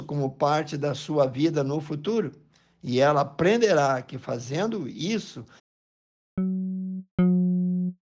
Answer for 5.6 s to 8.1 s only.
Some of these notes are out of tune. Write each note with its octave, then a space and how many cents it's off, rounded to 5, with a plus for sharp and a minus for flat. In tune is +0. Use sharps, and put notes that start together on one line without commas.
F#3 +20
F#3 -45